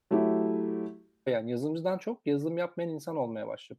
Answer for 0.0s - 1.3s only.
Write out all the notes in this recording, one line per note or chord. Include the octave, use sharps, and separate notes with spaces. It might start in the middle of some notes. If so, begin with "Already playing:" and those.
F#3 A3 E4 G4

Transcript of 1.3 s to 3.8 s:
yani. Yazılımcıdan çok yazılım yapmayan insan olmaya başlıyor.